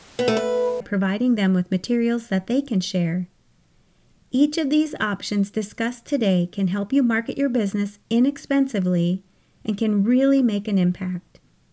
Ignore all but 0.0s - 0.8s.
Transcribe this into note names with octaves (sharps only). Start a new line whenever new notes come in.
B3
A3
B4